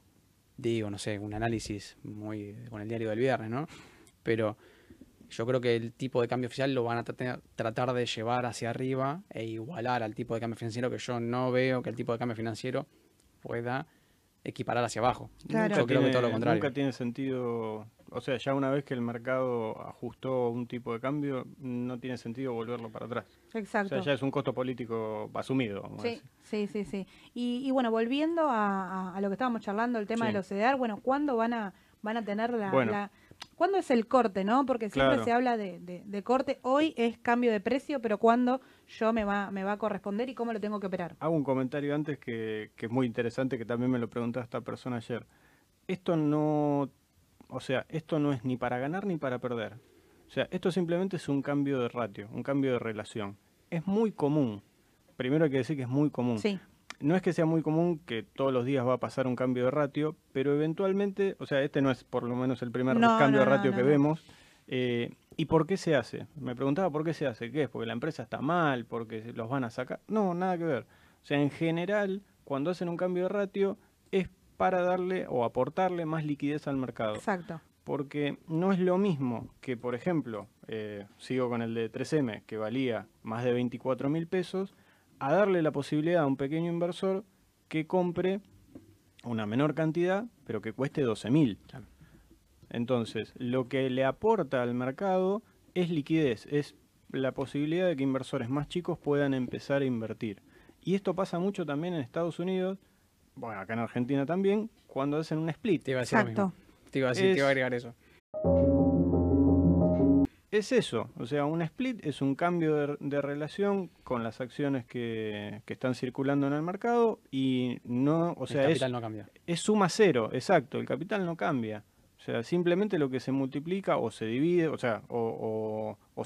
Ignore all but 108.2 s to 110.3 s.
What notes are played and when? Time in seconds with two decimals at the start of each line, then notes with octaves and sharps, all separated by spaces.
108.34 D#5
108.44 F2 C#5
108.62 C#3
108.78 F2
108.95 F3
109.13 F2
109.30 C#3
109.47 F2
109.64 F3
109.81 F2 D#5
109.99 C#3